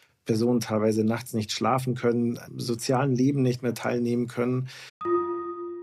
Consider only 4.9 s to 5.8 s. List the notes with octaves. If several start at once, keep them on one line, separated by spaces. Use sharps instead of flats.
F4 D#6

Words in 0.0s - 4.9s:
Personen teilweise nachts nicht schlafen können, sozialen Leben nicht mehr teilnehmen können.